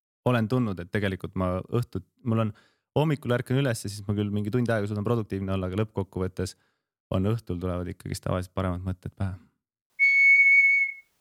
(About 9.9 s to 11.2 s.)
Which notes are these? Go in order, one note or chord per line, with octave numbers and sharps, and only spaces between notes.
C#7